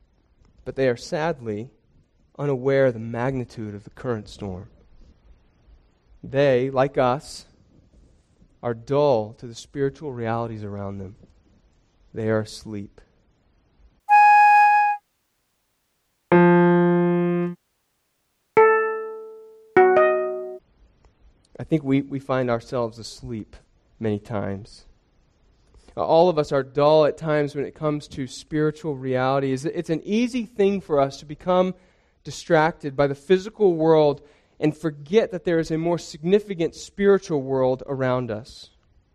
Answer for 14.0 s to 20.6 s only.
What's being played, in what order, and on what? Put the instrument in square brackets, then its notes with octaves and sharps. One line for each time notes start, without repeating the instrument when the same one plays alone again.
[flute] G#5
[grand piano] F3
[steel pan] A4
F#4
D#5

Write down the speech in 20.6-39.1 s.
I think we, we find ourselves asleep many times. Uh, all of us are dull at times when it comes to spiritual realities. It's an easy thing for us to become distracted by the physical world and forget that there is a more significant spiritual world around us.